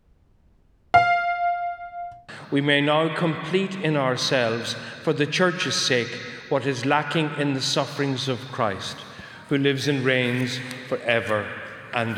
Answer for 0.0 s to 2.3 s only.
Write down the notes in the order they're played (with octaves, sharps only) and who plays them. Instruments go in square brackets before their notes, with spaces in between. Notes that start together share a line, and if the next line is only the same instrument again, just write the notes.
[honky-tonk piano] F5